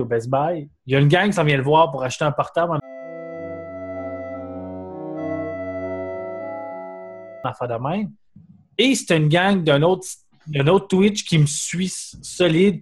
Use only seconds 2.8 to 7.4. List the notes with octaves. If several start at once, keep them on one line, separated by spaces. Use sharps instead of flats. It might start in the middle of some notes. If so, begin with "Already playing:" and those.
Already playing: C4 E5
E3
F#2
F#2
C4
F#2
F#3
D#3
F#2 E5
F#2
F#3
G#2
C#4
F#3
G#2